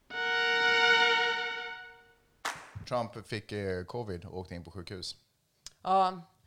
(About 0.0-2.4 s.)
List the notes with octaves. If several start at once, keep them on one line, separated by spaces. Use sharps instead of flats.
A#4 F#5